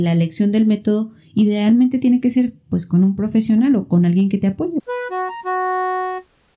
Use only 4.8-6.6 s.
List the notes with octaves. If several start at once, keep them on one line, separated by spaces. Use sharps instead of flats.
B4
F#4
A#5
F#4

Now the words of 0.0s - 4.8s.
la elección del método idealmente tiene que ser pues con un profesional o con alguien que te apoye,